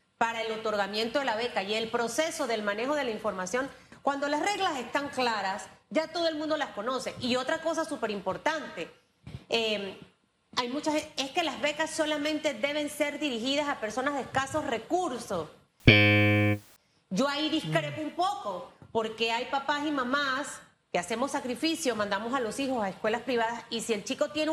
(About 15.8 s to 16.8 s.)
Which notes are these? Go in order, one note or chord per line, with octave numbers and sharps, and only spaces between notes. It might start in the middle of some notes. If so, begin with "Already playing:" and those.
G#2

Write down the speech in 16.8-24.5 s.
Yo ahí discrepo un poco, porque hay papás y mamás que hacemos sacrificio, mandamos a los hijos a escuelas privadas y si el chico tiene